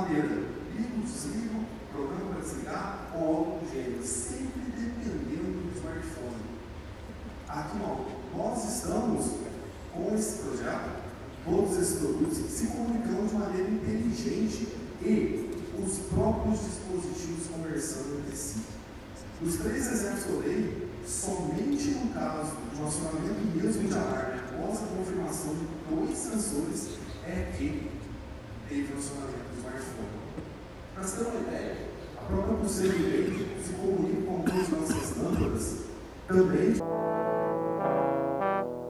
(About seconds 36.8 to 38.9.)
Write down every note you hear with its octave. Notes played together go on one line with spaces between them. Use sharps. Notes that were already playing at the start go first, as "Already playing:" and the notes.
Already playing: A1 G2 E3
A3
B1 A2 E3
E2 C#3 E3 G3
E2 B2 G3